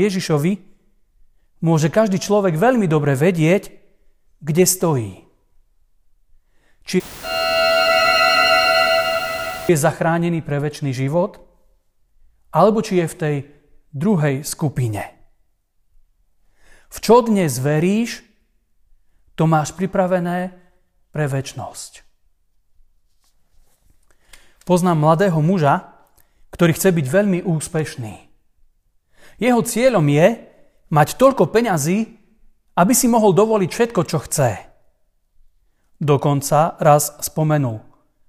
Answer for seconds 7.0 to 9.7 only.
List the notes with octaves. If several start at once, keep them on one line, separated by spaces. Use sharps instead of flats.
E5 F#5 F6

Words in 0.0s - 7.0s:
Ježišovi môže každý človek veľmi dobre vedieť, kde stojí. Či